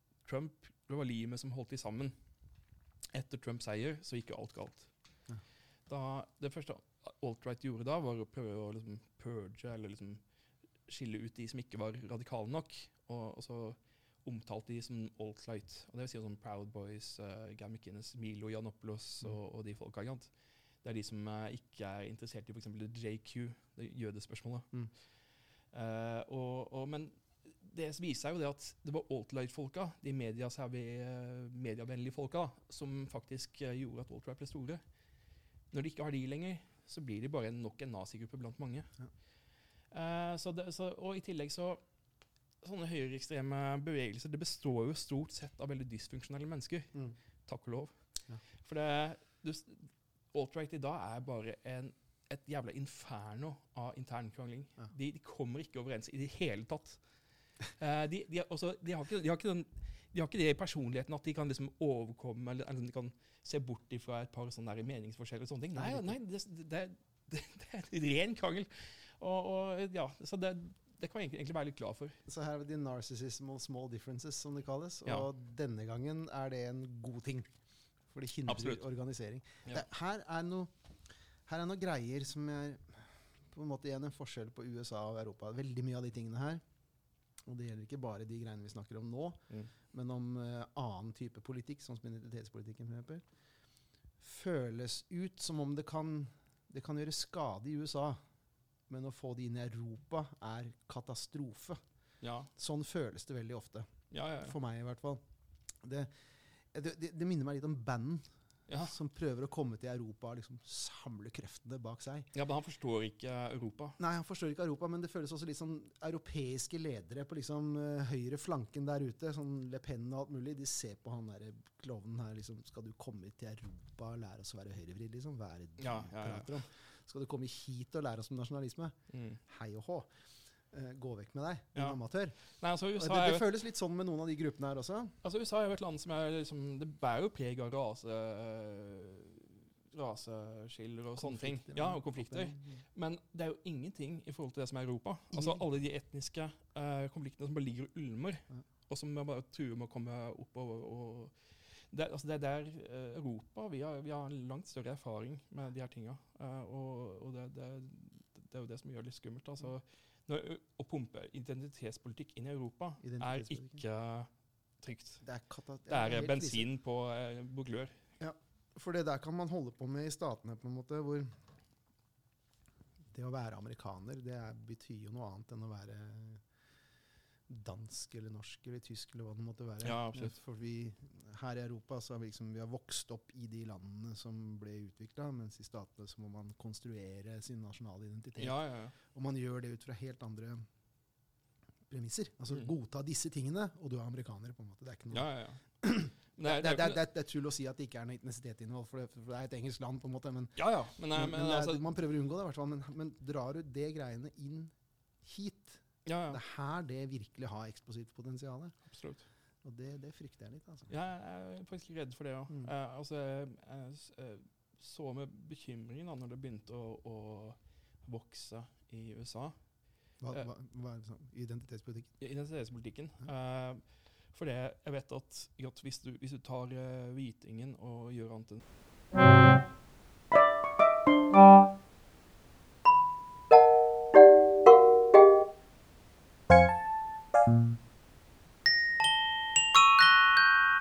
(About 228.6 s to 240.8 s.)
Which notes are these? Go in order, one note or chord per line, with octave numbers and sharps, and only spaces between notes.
G#2 C3 F#3 C4
D5 E5 B5
C#6
D#5 E5 D6
D4 C5 C6
G3 D6
B5
A#4 D#5 F#5 A5
D#4 G4 D5 F#5
F#4 A#4 F5 F#5 C#6
G4 G#4 D#5 F5 G5
F2 C5 F5 G#5 G#6 C#7
A5
D5 F5 G#5
A#2
A#6
A5 G7
F7
C#6 E6 D#7
F#6 A#6 G7
G6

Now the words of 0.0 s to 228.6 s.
Trump det var limet som holdt de sammen. Etter Trumps seier så gikk jo alt galt. Ja. Da, det første alt-right gjorde da, var å prøve å liksom purge, eller liksom skille ut de som ikke var radikale nok. Og, og så omtalte de som alt light. Og det vil si sånn Proud Boys, uh, Gam McInnes, Milo Janopoulos Mm. og, og de folka. ikke sant? Det er de som uh, ikke er interessert i f.eks. JQ, det jødespørsmålet. Mm. Uh, og, og, men det viser seg jo det at det var alt-light-folka, de eh, medievennlige folka, som faktisk eh, gjorde at alt-right ble store. Når de ikke har de lenger, så blir de bare nok en nazigruppe blant mange. Ja. Uh, så det, så, og i tillegg så Sånne høyreekstreme bevegelser det består jo stort sett av veldig dysfunksjonelle mennesker. Mm. Takk og lov. Ja. For det, alt-right i dag er bare en, et jævla inferno av internkrangling. Ja. De, de kommer ikke overens i det hele tatt. De, de, også, de, har ikke, de, har ikke den, de har ikke det i personligheten at de kan liksom overkomme eller, eller de kan se bort fra et par sånne der meningsforskjeller. og sånne ting. Nei, nei det, det, det, det er ren krangel. Og, og ja, så det, det kan jeg egentlig, være litt glad for. Så her er det narcissism og small differences, som det kalles. Ja. Og denne gangen er det en god ting. For det hindrer Absolutt. organisering. Ja. Det, her, er noe, her er noe greier som er på en måte igjen en forskjell på USA og Europa. Veldig mye av de tingene her. Og det gjelder ikke bare de greiene vi snakker om nå, Mm. men om uh, annen type politikk, som minoritetspolitikken f.eks. Føles ut som om det kan, det kan gjøre skade i USA, men å få det inn i Europa er katastrofe. Ja, Sånn føles det veldig ofte. ja, ja. For meg, i hvert fall. Det, det, det, minner meg litt om banden ja. som prøver å komme til Europa og liksom samle kreftene bak seg. ja men han forstår ikke Europa. Nei, han forstår ikke Europa, men det føles også litt som europeiske ledere på liksom eh, høyre flanken der ute, sånn Le Pen og alt mulig. De ser på han derre klovnen her, liksom Skal du komme til Europa og lære oss å være høyrevridd, liksom? Hva er det du Ja, ja, ja. prater om? Skal du komme hit og lære oss om nasjonalisme? Mm. Hei og hå. Eh, gå vekk med deg, din Ja. amatør. Nei, altså det, det jo, føles litt sånn med noen av de gruppene her også. altså USA er jo et land som er liksom Det bærer jo preg av rase øh, raseskiller og sånne ting. Ja, og konflikter. Men det er jo ingenting i forhold til det som er Europa. Altså Alle de etniske uh, konfliktene som bare ligger og ulmer, Ja. og som bare truer med å komme oppover. Og det, er- altså det er der øh, Europa vi har, vi har en langt større erfaring med de her tinga. Øh, og og det, det, det er jo det som gjør det litt skummelt. Altså, når, å pumpe identitetspolitikk inn i Europa er ikke trygt. Det er, kata Det er helt bensin på eh, på Ja. For det der kan man holde på med i statene, på en måte, hvor det å være amerikaner, det er, betyr jo noe annet enn å være dansk eller norsk eller tysk eller hva det måtte være. Ja, absolutt. For vi, her i Europa så har vi, liksom, vi har vokst opp i de landene som ble utvikla, mens i statene så må man konstruere sin nasjonale identitet. Ja, ja, ja. Og man gjør det ut fra helt andre premisser. Altså Mm. godta disse tingene, og du er amerikaner, på en måte. Det er ikke noe ja, ja, ja. Det, er, det, er, det, er, det er tull å si at det ikke er noe etnisitetsinnhold, for, for det er et engelsk land, på en måte. Men, Ja, ja. Men, nei, men, men, men altså, man prøver å unngå det, i hvert fall. Men, men drar du det greiene inn hit ja, Det er her det virkelig har eksplosivt potensial. absolutt. Og det, det frykter jeg litt, altså. Ja, jeg er faktisk redd for det òg. Mm. altså, jeg, jeg eh, så med bekymring da når det begynte å, å vokse i USA. Hva, Eh. hva, hva er det sånn? Identitetspolitikken? Identitetspolitikken. Identitetspolitikken. Eh, for det, jeg vet at, at hvis, du, hvis du tar uh, hvitingen og gjør han til